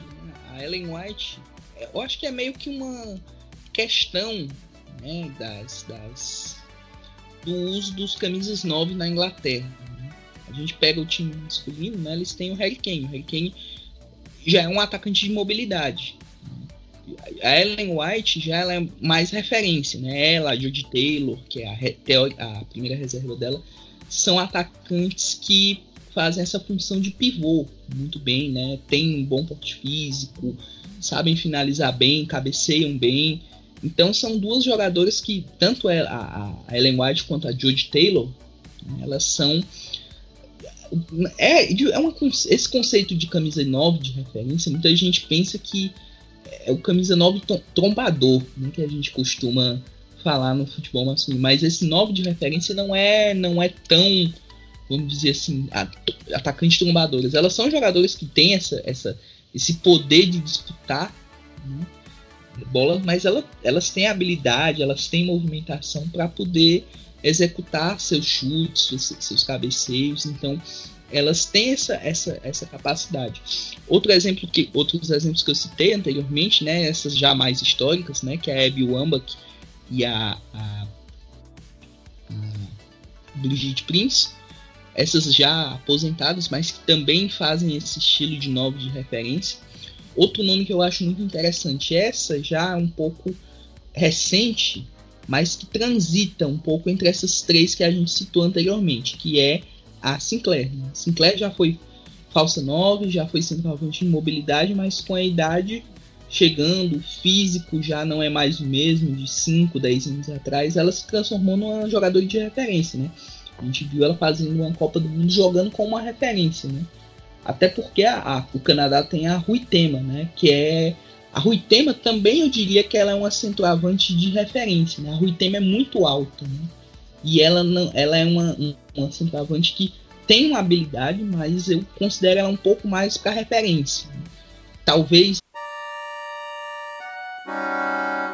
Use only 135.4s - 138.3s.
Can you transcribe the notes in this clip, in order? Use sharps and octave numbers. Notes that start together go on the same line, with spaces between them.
D5 A#5
F#5
G3 C#4 D#4 F#4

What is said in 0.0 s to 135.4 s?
Né? A Ellen White, eu acho que é meio que uma questão né, das, das, do uso dos camisas 9 na Inglaterra. Né? A gente pega o time masculino, né, eles têm o Harry Kane. O Harry Kane já é um atacante de mobilidade. A Ellen White já ela é mais referência, né? Ela, a Jodie Taylor, que é a, a primeira reserva dela, são atacantes que fazem essa função de pivô muito bem, né? Tem um bom porte físico, sabem finalizar bem, cabeceiam bem. Então são duas jogadoras que, tanto a, a Ellen White quanto a Jodie Taylor, né, elas são. É, é uma, esse conceito de camisa 9 de referência, muita gente pensa que é o camisa 9 trombador, né, que a gente costuma falar no futebol masculino. Mas esse 9 de referência não é, não é tão vamos dizer assim, atacantes trombadoras. Elas são jogadoras que têm essa, essa, esse poder de disputar né, bola, mas ela, elas têm habilidade, elas têm movimentação para poder executar seus chutes, seus, seus cabeceios. Então, elas têm essa, essa, essa capacidade. Outro exemplo que outros exemplos que eu citei anteriormente, né, essas já mais históricas, né, que é a Abby Wambach e a, a, a Brigitte Prince, essas já aposentadas, mas que também fazem esse estilo de novo de referência. Outro nome que eu acho muito interessante, essa já um pouco recente, mas que transita um pouco entre essas três que a gente citou anteriormente, que é a Sinclair. Né? Sinclair já foi falsa 9, já foi centroavante de mobilidade, mas com a idade chegando, o físico já não é mais o mesmo de 5, 10 anos atrás, ela se transformou numa jogadora de referência, né? A gente viu ela fazendo uma Copa do Mundo jogando com uma referência, né? Até porque a, a, o Canadá tem a Rui Tema, né? Que é a Rui Tema também eu diria que ela é uma centroavante de referência, né? A Rui Tema é muito alta, né? E ela não, ela é uma, uma centroavante que tem uma habilidade, mas eu considero ela um pouco mais para referência. Né? Talvez